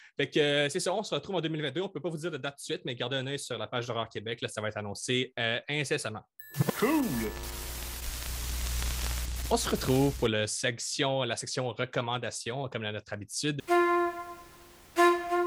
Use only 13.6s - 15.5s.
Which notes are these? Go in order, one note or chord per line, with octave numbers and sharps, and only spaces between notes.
F4
F4
F4